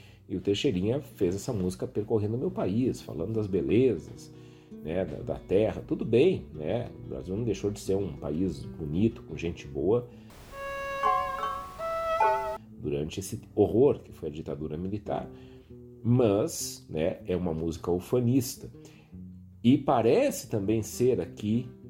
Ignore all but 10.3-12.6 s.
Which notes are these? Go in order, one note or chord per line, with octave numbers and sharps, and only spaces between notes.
C#5
F#5 C6 C#6
C#6 E6
E5
G4 C5 A5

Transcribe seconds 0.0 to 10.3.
e o Teixeirinha fez essa música percorrendo meu país, falando das belezas né, da, da, terra. Tudo bem, né? o Brasil não deixou de ser um país bonito, com gente boa,